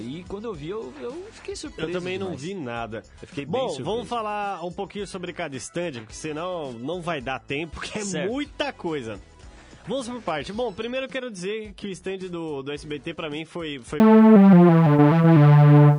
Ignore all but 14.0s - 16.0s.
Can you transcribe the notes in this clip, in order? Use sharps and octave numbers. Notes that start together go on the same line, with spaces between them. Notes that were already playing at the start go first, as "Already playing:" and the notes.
Already playing: A3
G3
F3
E3
D3
D3
E3
E3
D3